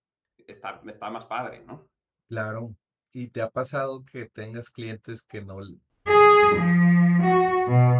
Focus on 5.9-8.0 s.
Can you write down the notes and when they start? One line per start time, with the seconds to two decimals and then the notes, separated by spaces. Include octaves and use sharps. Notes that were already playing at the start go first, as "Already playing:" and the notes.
6.08 G#4
6.55 F3
7.22 F#4
7.67 B2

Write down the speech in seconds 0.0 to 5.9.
está, está más padre, ¿no? Claro. ¿Y te ha pasado que tengas clientes que no,